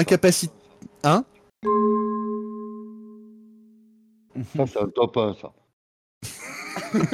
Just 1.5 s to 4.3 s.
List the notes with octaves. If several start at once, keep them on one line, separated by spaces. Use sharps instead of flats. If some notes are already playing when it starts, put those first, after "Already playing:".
A3 G#4 C6